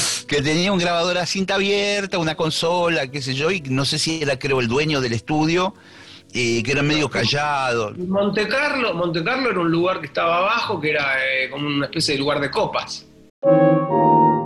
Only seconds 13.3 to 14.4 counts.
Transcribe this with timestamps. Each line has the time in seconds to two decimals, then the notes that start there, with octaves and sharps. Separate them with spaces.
13.44 D#3 E3 C4 C#5
13.90 A1 D#2 A#3 F4 G4 A#5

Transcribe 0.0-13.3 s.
Que tenía un grabador a cinta abierta, una consola, qué sé yo, y no sé si era, creo, el dueño del estudio y que era medio callado. Monte Carlo, Monte Carlo era un lugar que estaba abajo, que era eh, como una especie de lugar de copas.